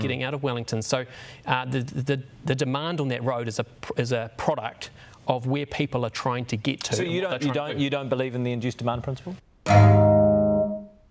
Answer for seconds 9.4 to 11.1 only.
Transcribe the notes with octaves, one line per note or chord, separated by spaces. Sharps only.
D#2 G#2 F5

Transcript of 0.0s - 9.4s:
getting out of Wellington. So uh, the, the, the demand on that road is a, is a product of where people are trying to get to. So you don't, you don't, do. you don't believe in the induced demand principle?